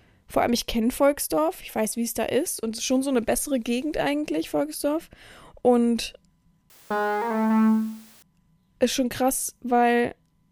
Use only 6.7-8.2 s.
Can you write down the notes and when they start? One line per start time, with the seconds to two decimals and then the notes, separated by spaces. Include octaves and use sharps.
6.90 G#3
7.22 A#3
7.30 A3
7.50 A3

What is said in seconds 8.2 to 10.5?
ist schon krass, weil